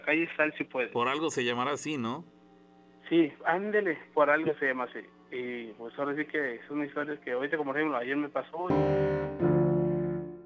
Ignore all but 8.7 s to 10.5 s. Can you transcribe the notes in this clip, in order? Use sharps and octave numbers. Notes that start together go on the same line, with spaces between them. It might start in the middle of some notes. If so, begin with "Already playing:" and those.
Already playing: D#2 D3 G3 C4
D2 D3 F3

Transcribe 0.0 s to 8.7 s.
calle Sal si puedes. Por algo se llamará así, ¿no? Sí, ándele, por algo se llama así. Y pues ahora sí que es una historia que ahorita, como ejemplo, ayer me pasó,